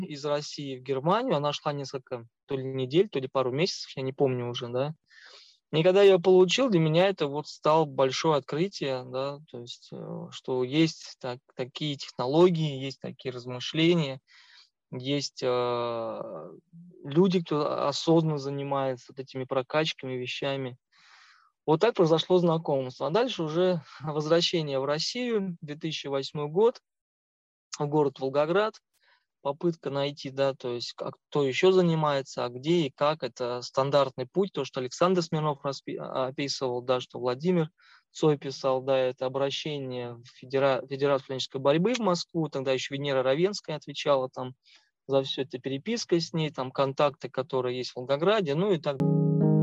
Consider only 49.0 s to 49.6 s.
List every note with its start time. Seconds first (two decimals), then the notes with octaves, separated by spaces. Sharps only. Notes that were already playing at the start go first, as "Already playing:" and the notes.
Already playing: D#3 F#3 C#4 G#4
49.41 D#3 G#3